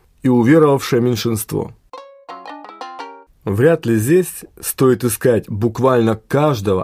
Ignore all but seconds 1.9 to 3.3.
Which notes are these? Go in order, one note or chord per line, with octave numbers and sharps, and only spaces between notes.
C5 C#5
F#3 C#4 F4
D4 D#5 G#5
G#3 E4
C4 F4
C#4 G4 A#4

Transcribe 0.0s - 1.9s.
и уверовавшее меньшинство.